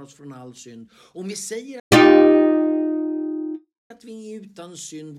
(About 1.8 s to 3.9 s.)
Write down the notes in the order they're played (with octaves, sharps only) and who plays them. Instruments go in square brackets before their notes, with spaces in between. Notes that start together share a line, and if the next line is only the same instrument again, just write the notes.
[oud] D#4 F4 G4